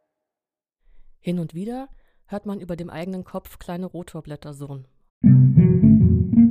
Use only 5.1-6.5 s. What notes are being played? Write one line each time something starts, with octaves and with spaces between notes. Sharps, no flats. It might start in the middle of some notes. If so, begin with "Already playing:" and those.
C3 G3 B3
F#1 B2 E3 F#3
G#1 D3 A3 C#4
F2 A#2 E3 F#3
A#3 B3